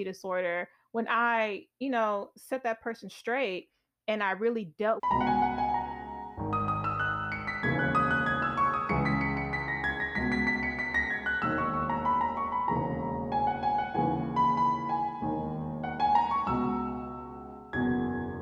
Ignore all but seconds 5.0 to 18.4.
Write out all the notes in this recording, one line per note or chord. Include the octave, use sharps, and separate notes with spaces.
B5
C#2 B2 A#5
F#5
G#5
F#5
G#5
A#5
G#1 G#2 D#3
D#6
D#6
E6
F#6
C#7
B6
E1 D#2 C#3 E3 G#6
F#6
D#6
F#6
G#6
E6
C#6
D#6
C#2 C#3 E3 C#7
B6
C#7
C#7
B6
A#6
G#6
A#6
C#2 B2 B6
B6
B6
C#7
B6
A#6
G#6
F#6
E1 D#2 D#3 E6
C#6
C#6
A#5
B5
A#5
C#6
B5
E1 D#2 C#3 E3 A#5
G#5
F#5
G#5
F#5
D#2 C#3 E3 G#5
B5
B5
G#5
E1 D#2 D#3
F#5
G#5
A#5
C#6
C#2 B2 E6
F#1 E2 B2 G#6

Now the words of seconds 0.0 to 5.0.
disorder when i you know set that person straight and i really dealt